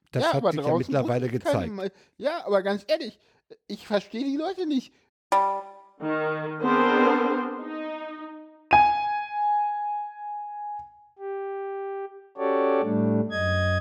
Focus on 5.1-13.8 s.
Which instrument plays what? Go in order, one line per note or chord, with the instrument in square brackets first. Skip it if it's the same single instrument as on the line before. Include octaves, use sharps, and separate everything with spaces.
[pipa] G3
[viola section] D#3
B3 C4 D4 G#4 A#4 C5
D#4
[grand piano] G#5 D#7
[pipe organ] G4
C#4 F#4 G4 A4 C#5 D5
A2 G3 A3 D4
F#2 D#5 G#6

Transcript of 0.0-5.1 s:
Das ja, hat sich ja mittlerweile gezeigt. ja, aber ganz ehrlich, ich verstehe die Leute nicht.